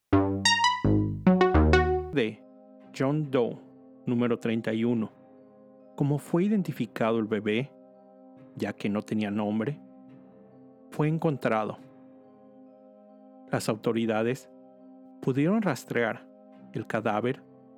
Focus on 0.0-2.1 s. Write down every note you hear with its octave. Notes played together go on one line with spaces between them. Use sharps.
G2
A#5
B5
G#1
F#3
F#4
D#2
F#4